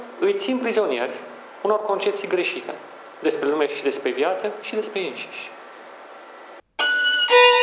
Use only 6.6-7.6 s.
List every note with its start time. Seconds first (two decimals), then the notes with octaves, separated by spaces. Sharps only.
6.79 F#6
7.29 B4 A#5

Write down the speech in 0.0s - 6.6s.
îi țin prizonieri unor concepții greșite despre lume și despre viață și despre ei înșiși.